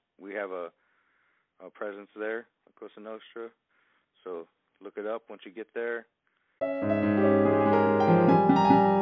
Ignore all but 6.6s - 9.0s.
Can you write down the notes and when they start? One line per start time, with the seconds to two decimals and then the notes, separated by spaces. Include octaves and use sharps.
6.61 C#4 E5
6.82 G#2
6.89 E5
7.03 G#2
7.17 G4
7.24 C#4
7.45 G#3 G#4
7.53 G4
7.60 G#4
7.66 G#3
7.73 A#4
7.86 G#3
8.00 G5
8.08 F3
8.28 G3 G#5
8.49 G3
8.56 A#5
8.65 G#5
8.70 G3 A#5
8.84 A#5